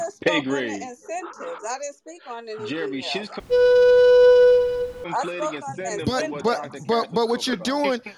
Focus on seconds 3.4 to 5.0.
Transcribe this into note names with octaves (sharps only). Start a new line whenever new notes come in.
B4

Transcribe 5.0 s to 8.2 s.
I conflating spoke on the incentives to But what but but but what you're about. doing,